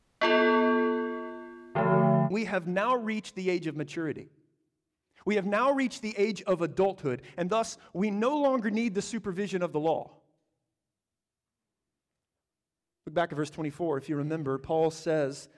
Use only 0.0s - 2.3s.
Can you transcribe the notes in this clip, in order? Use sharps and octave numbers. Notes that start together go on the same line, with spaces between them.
B3 F4 A4
D3 F3 A3